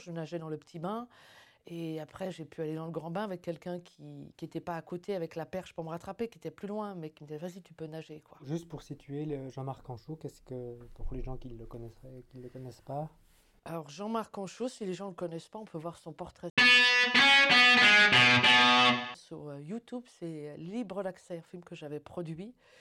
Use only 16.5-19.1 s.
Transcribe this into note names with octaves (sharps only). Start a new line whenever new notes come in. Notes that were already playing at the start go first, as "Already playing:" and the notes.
B3
B3
C#4
B3
B3
G#3
B2
B2